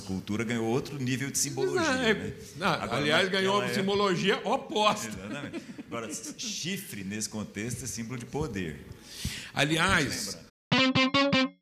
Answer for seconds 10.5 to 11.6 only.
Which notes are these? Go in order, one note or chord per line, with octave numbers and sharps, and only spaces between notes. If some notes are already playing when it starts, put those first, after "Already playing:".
B3
C4
C4
C#4
C4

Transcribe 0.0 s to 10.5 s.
cultura ganhou outro nível de simbologia. É, né? não, Agora, aliás, ganhou uma é... simbologia oposta. Exatamente. Agora, chifre nesse contexto é símbolo de poder. Aliás,